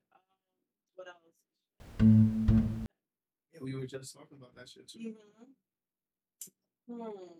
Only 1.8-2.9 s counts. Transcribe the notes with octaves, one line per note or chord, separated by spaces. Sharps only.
A2
A2
G#2